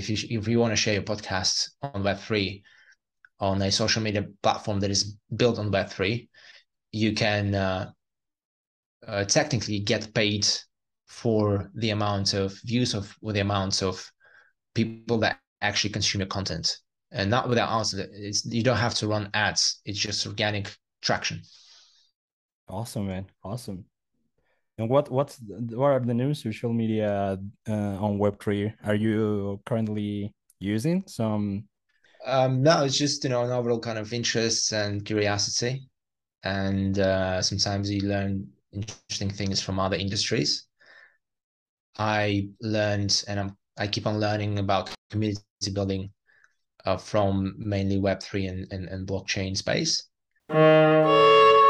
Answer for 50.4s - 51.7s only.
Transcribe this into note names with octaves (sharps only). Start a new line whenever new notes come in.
D#3
A4 C#5